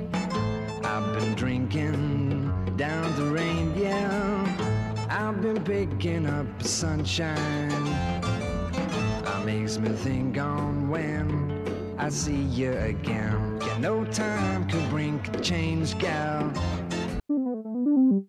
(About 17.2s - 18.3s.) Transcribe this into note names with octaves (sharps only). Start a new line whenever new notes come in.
D4
C4
B3
A3
A3
B3
D4
C4
G3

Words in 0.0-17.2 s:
I've been drinking down the rain, yeah. I've been picking up the sunshine. That makes me think on when I see you again. Yeah, no time could bring a change, gal.